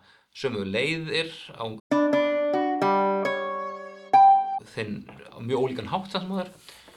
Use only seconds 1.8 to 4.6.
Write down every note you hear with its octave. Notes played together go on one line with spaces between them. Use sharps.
D4
D4
F#4
G3
C#5
G5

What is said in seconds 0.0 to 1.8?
sömu leiðir á,